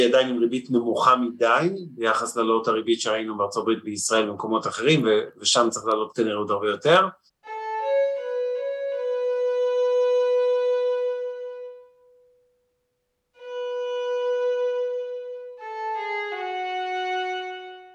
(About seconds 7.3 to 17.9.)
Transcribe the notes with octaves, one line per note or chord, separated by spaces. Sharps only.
A4
C#5
B4
C#5
B4
B4
A4
G#4
F#4